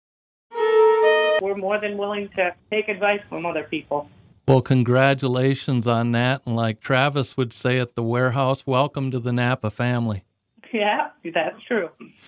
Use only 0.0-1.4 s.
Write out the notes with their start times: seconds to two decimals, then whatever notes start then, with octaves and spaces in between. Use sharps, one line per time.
0.54 A4 A#4
1.03 D#5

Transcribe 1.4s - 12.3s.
We're more than willing to take advice from other people. Well, congratulations on that. And like Travis would say at the warehouse, welcome to the Napa family. Yeah, that's true.